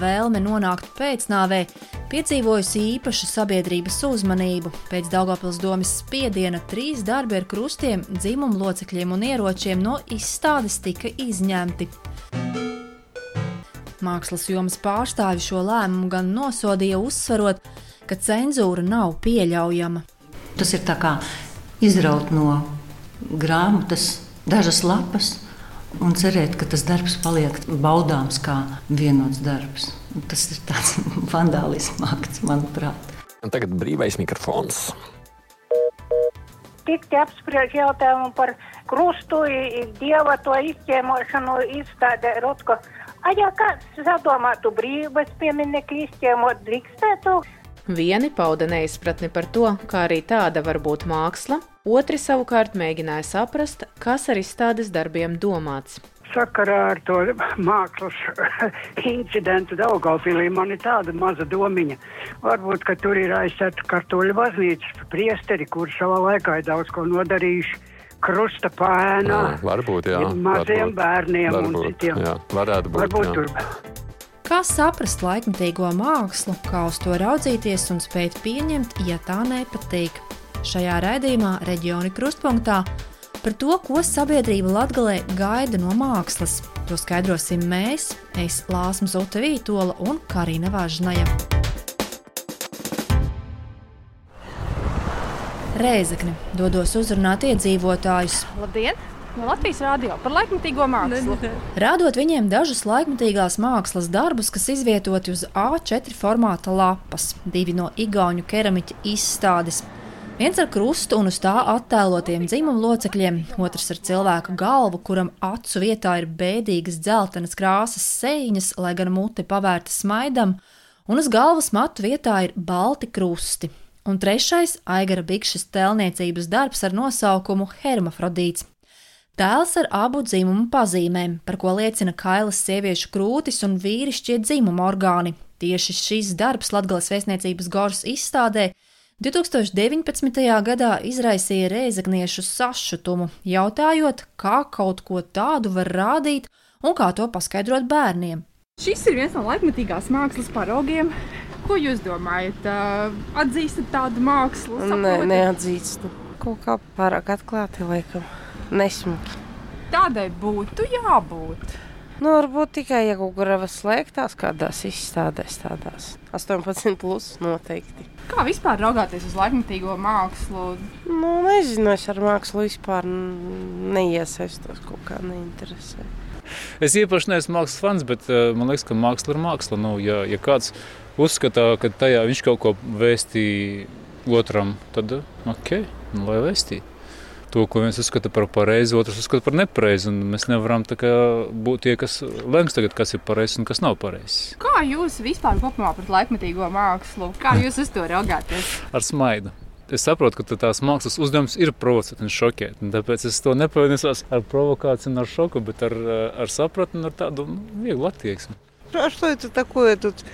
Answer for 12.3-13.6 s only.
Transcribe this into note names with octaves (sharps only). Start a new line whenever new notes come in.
B2 F3 B3
B3 A4 A#4
B4
A2 D3 F3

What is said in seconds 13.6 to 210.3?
Mākslas jomas pārstāvi šo lēmumu gan nosodīja uzsverot, ka cenzūra nav pieļaujama. Tas ir kā izraut no grāmatas, dažas lapas. Un cerēt, ka tas darbs paliek baudāms kā vienots darbs. Tas ir tāds vandālisms, manuprāt. Un tagad brīvais mikrofons. Tikti apspriež jautājumu par krustu, dieva to izķēmošanu, izstādē Rotko. A, ja kāds sadomātu brīvības pieminekļu izķēmot, drīkstētu? Vieni pauda neizpratni par to, kā arī tāda var būt māksla, otri savukārt mēģināja saprast, kas ar izstādes darbiem domāts. Sakarā ar to mākslas incidentu Daugaupīlī man ir tāda maza domiņa. Varbūt, ka tur ir aizsēta kartuļu baznīcas priesteri, kur savā laikā ir daudz ko nodarījuši krusta pēnā. Jā, varbūt, jā. Maziem varbūt, bērniem varbūt, un citiem. Jā, varētu būt. Varbūt jā. tur. Kā saprast laikmetīgo mākslu, kā uz to raudzīties un spēt pieņemt, ja tā nepatīk? Šajā raidījumā Reģioni Krustpunktā par to, ko sabiedrība Latvijā gaida no mākslas. To skaidrosim mēs, es Lāsma Zute Vītola un Karina Vāžnaja. Rēzekne dodos uzrunāt iedzīvotājus. Labdien! No Latvijas rādio par laikmatīgo mākslu. Rādot viņiem dažus laikmatīgās mākslas darbus, kas izvietoti uz A4 formāta lapas, divi no igauņu keramiķa izstādes. Viens ar krustu un uz tā attēlotiem dzimumu locekļiem, otrs ar cilvēku galvu, kuram acu vietā ir bēdīgas dzeltenas krāsas sēņas, lai gan mute pavērta smaidam, un uz galvas matu vietā ir balti krusti. Un trešais- Aigara Bikšas tēlniecības darbs ar nosaukumu Hermafrodīts. Tēls ar abu dzimumu pazīmēm, par ko liecina kailas sieviešu krūtis un vīrišķie dzimuma orgāni. Tieši šis darbs Latvijas vēstniecības Goras izstādē 2019. gadā izraisīja reizekniešu sašutumu, jautājot, kā kaut ko tādu var rādīt un kā to paskaidrot bērniem. Šis ir viens no laikmatīgās mākslas paraugiem. Ko jūs domājat? Atzīstat tādu mākslu? Nē, saprotat? neatzīstu. Kaut kā pārāk atklāti, laikam, nesmuki. Tādai būtu jābūt. Nu, varbūt tikai, ja kaut kur var slēgtās kādās izstādēs, tādās 18, plus noteikti. Kā vispār raugāties uz laikmatīgo mākslu? Nu, nezinu, es ar mākslu vispār neiesaistos, kaut kā neinteresē. Es īpaši neesmu mākslas fans, bet uh, man liekas, ka māksla ir māksla. Nu, ja, ja kāds uzskata, ka tajā viņš kaut ko vēstīja otram, tad uh, ok, nu, lai vēstītu To, ko viens uzskata par pareizi, otrs uzskata par nepareizi. un Mēs nevaram tā kā būt tie, kas lems tagad, kas ir pareizs un kas nav pareizs. Kā jūs vispār kopumā pret laikmatīgo mākslu? Kā jūs uz to raugāties? Ar smaidu. Es saprotu, ka tās mākslas uzdevums ir provocēt un šokēt. Un tāpēc es to nepavienoju ar provokāciju un ar šoku, bet ar, ar sapratni un ar tādu nu, vieglu attieksmi. А что это такое тут?